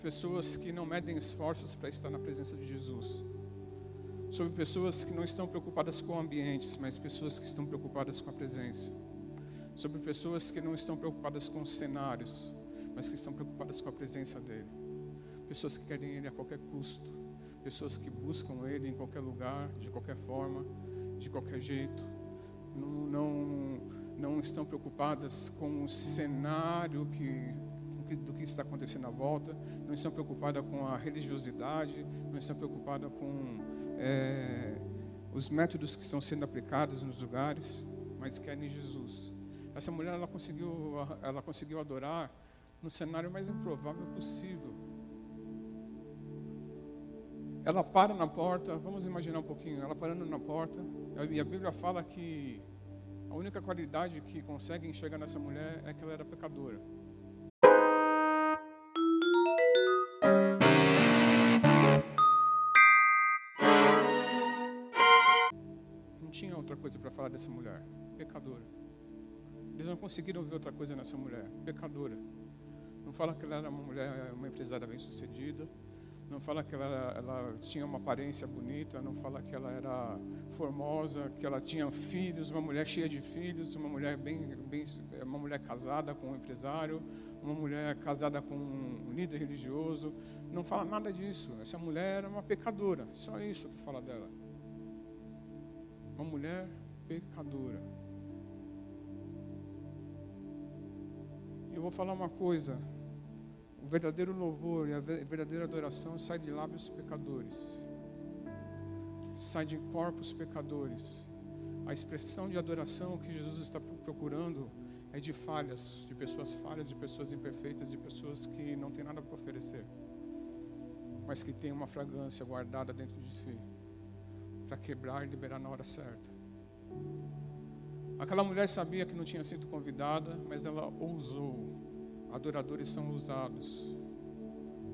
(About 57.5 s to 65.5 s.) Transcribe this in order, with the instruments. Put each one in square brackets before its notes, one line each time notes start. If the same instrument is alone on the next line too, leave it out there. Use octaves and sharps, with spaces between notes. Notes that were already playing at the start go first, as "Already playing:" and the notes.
[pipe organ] D#4 [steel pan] G#4 B4 C5
[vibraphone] E4
F4
A#5
E5
B4
F#4
D#6
[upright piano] G3 C#4 D#5
[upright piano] C3 D#3 [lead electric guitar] C#4 A#4
[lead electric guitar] A#3 D4
[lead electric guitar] D2 [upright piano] D4 E4
[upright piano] C#4 G#4
[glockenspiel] D#6
D#6 G6 B6 C7 D7
[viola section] D3 G#3 D4 D#4 C#5 B5
B3 A#5
A#4 F#5 C6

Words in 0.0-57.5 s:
pessoas que não medem esforços para estar na presença de Jesus sobre pessoas que não estão preocupadas com ambientes, mas pessoas que estão preocupadas com a presença. Sobre pessoas que não estão preocupadas com os cenários, mas que estão preocupadas com a presença dele. Pessoas que querem ele a qualquer custo. Pessoas que buscam ele em qualquer lugar, de qualquer forma, de qualquer jeito. Não, não, não estão preocupadas com o cenário que do que está acontecendo à volta, não estão preocupadas com a religiosidade, não estão preocupadas com é, os métodos que estão sendo aplicados nos lugares, mas querem Jesus. Essa mulher ela conseguiu, ela conseguiu adorar no cenário mais improvável possível. Ela para na porta, vamos imaginar um pouquinho, ela parando na porta, e a Bíblia fala que a única qualidade que consegue enxergar nessa mulher é que ela era pecadora.